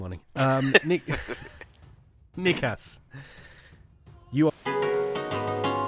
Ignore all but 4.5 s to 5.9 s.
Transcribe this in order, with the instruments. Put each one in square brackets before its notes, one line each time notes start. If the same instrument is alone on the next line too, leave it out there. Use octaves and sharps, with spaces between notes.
[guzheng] C#3 F#3 B3 G#4 B4
F#4 A#4
D#4 F#4
G#2 F#3 B3 D#4
D#4
C#4 F4